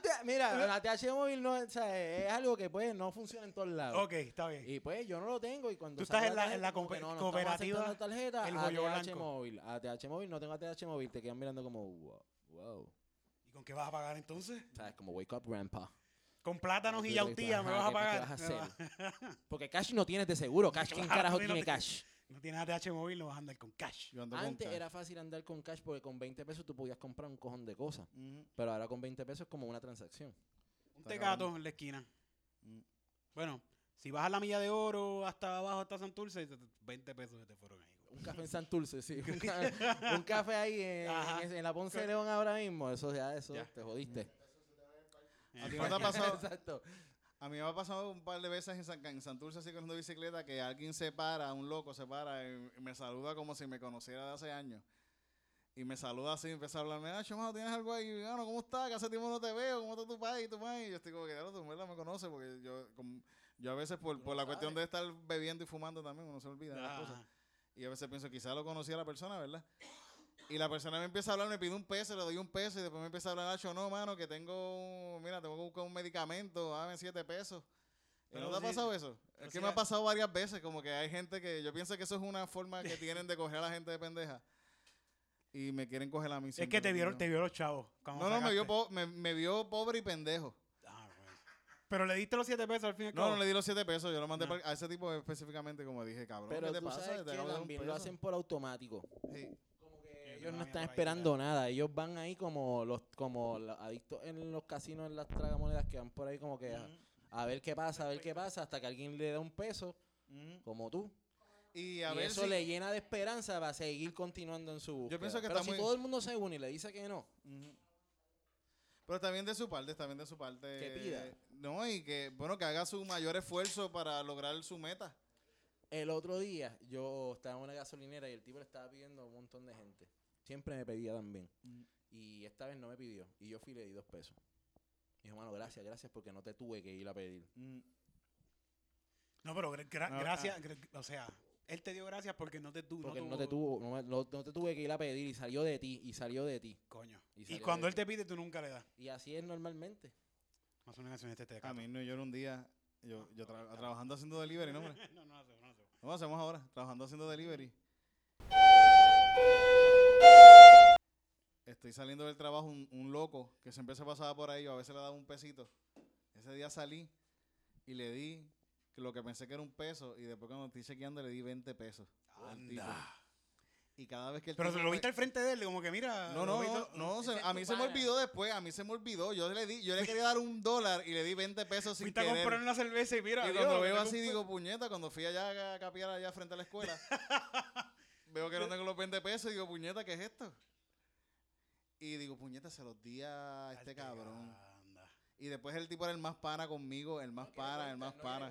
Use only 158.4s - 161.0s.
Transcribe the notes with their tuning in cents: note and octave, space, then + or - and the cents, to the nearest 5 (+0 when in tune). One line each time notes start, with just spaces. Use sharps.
G5 -40
B4 +20
F5 +0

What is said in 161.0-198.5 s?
Estoy saliendo del trabajo, un, un loco que siempre se pasaba por ahí, yo a veces le daba un pesito. Ese día salí y le di lo que pensé que era un peso y después cuando estoy chequeando le di 20 pesos. Anda. Y cada vez que el Pero tipo lo viste al frente de él, como que mira. No, no, no, se- a mí se me olvidó después, a mí se me olvidó. Yo le di, yo le quería dar un dólar y le di 20 pesos sin Fuiste a querer. comprar una cerveza y mira. Y Dios, cuando veo así, digo, puñeta, cuando fui allá a capiar allá frente a la escuela, veo que no tengo los 20 pesos y digo, puñeta, ¿qué es esto? Y digo, puñeta, se los di a este cabrón. Anda. Y después el tipo era el más pana conmigo, el más pana, el más pana.